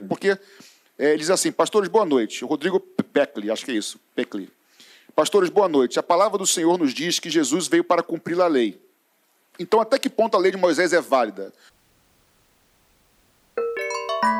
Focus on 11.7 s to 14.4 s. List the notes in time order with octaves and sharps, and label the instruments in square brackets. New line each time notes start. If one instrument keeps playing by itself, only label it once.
[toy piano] A#4
[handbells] G4 D5 C#7
B5 C6
E5 C#6
[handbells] A3 G#6 B6 [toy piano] B5